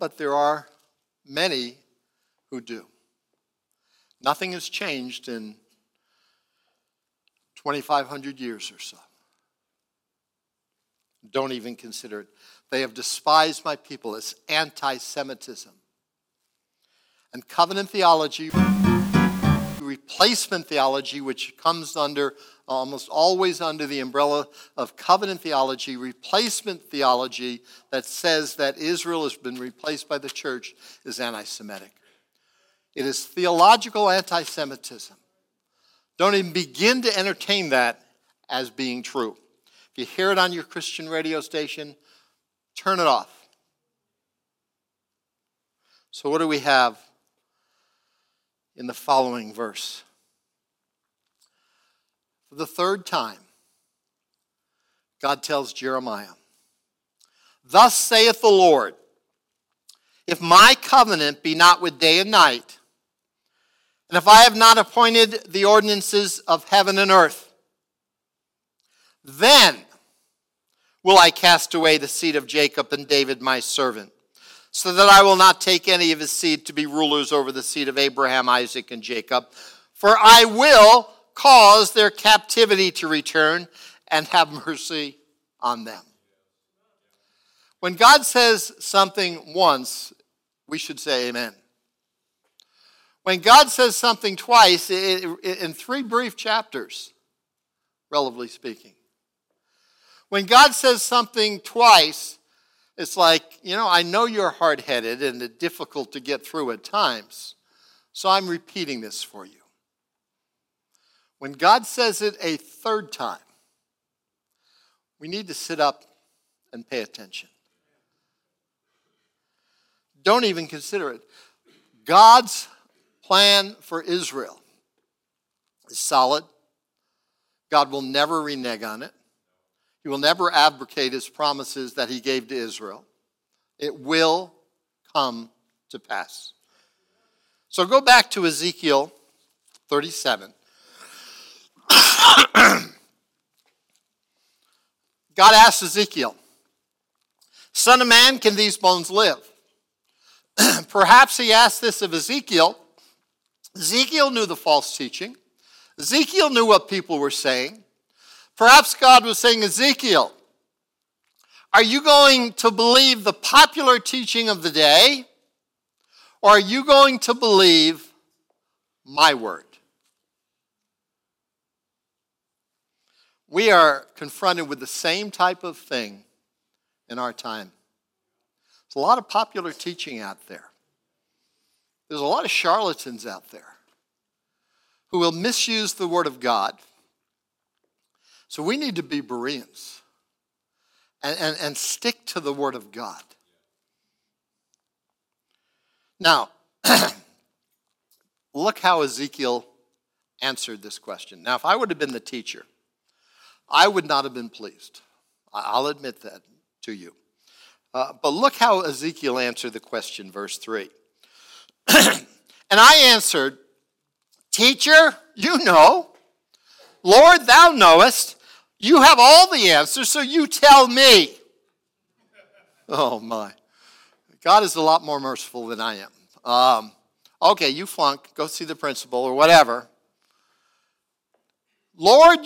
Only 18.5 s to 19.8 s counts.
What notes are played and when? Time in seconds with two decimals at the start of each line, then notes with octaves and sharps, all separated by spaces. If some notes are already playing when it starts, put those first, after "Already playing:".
18.54 F#3 G3 A#3 D4
18.84 A#2 F3 A#3
19.13 F#3 A#3 C#4 F#4 B4
19.43 D#2 D3 F3 G#3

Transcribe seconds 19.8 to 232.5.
replacement theology, which comes under almost always under the umbrella of covenant theology, replacement theology that says that Israel has been replaced by the church, is anti Semitic. It is theological anti Semitism. Don't even begin to entertain that as being true. If you hear it on your Christian radio station, turn it off. So, what do we have in the following verse? For the third time, God tells Jeremiah, Thus saith the Lord, if my covenant be not with day and night, and if I have not appointed the ordinances of heaven and earth, then will I cast away the seed of Jacob and David my servant, so that I will not take any of his seed to be rulers over the seed of Abraham, Isaac, and Jacob. For I will cause their captivity to return and have mercy on them. When God says something once, we should say amen. When God says something twice, in three brief chapters, relatively speaking, when God says something twice, it's like, you know, I know you're hard headed and difficult to get through at times, so I'm repeating this for you. When God says it a third time, we need to sit up and pay attention. Don't even consider it. God's plan for Israel is solid. God will never renege on it. He will never abrogate his promises that he gave to Israel. It will come to pass. So go back to Ezekiel 37. God asked Ezekiel, Son of man, can these bones live? Perhaps he asked this of Ezekiel. Ezekiel knew the false teaching. Ezekiel knew what people were saying. Perhaps God was saying, Ezekiel, are you going to believe the popular teaching of the day? Or are you going to believe my word? we are confronted with the same type of thing in our time. There's a lot of popular teaching out there. There's a lot of charlatans out there who will misuse the Word of God. So we need to be Bereans and, and, and stick to the Word of God. Now, look how Ezekiel answered this question. Now, if I would have been the teacher, I would not have been pleased. I'll admit that to you. Uh, but look how Ezekiel answered the question, verse 3. and I answered, Teacher, you know. Lord, thou knowest. You have all the answers, so you tell me. Oh, my. God is a lot more merciful than I am. Um, okay, you flunk. Go see the principal or whatever. Lord,